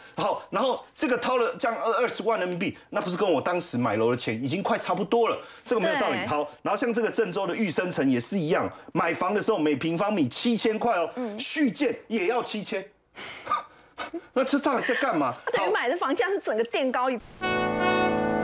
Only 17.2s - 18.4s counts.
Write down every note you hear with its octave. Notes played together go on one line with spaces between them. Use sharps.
A2 E3 B3 D4 F#4
F#4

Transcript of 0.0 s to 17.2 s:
好，然后这个掏了这样二二十万人民币，那不是跟我当时买楼的钱已经快差不多了？这个没有道理。好，然后像这个郑州的玉生城也是一样，买房的时候每平方米七千块哦，续建也要七千，那这到底在干嘛？他等于买的房价是整个垫高一倍。